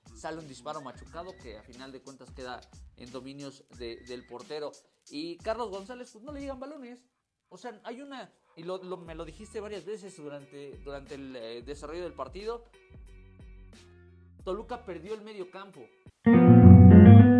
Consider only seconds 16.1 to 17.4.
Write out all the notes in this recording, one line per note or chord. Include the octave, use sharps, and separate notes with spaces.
A#3
F3 B3
A#2
F#2
F#2
F3 G#3
G#2 A#3
B3